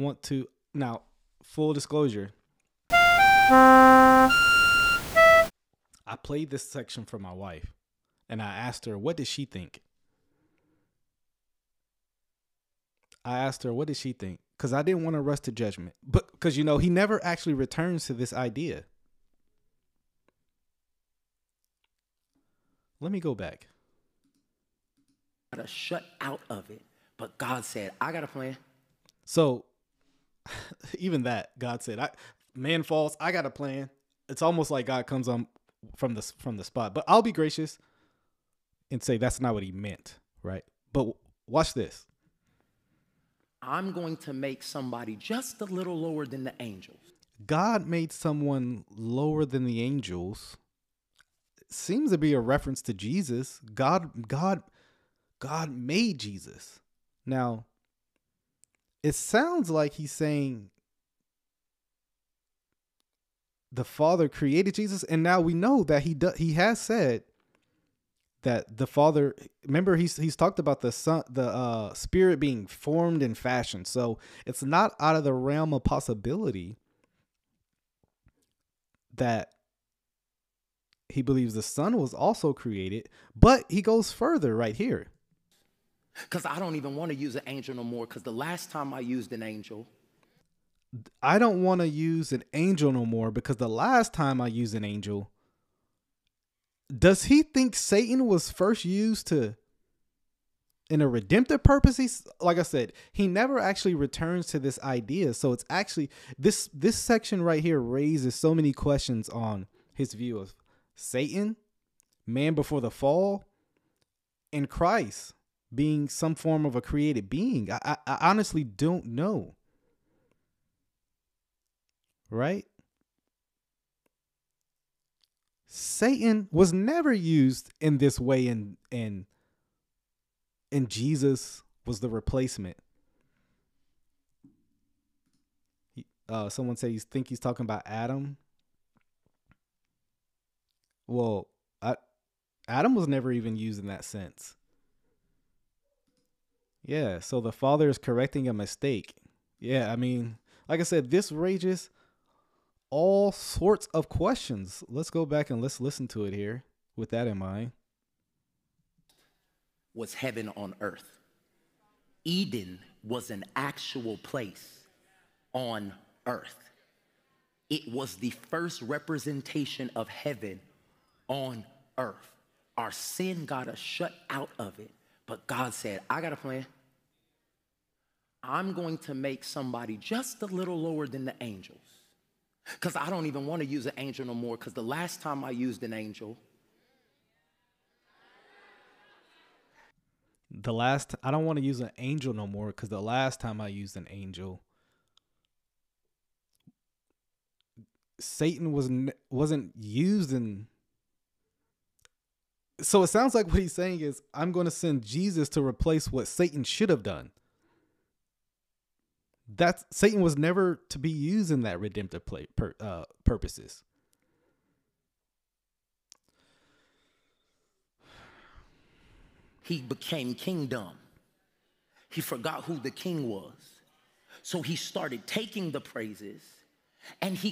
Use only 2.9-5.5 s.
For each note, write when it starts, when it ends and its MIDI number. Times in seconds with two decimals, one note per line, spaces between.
2.93 3.17 77
3.18 3.49 79
3.50 4.25 60
4.30 4.95 89
5.16 5.40 76